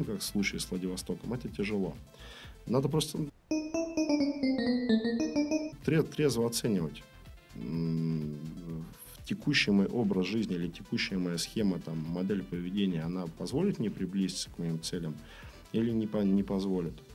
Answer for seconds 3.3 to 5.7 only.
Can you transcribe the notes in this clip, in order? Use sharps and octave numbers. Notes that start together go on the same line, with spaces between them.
D#4
E4
D#4
D4
C#4
C4
A#3
B3
A3
A#3
D#4
D4
D#4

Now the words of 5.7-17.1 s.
трезво оценивать текущий мой образ жизни или текущая моя схема, там, модель поведения, она позволит мне приблизиться к моим целям или не, по, не позволит.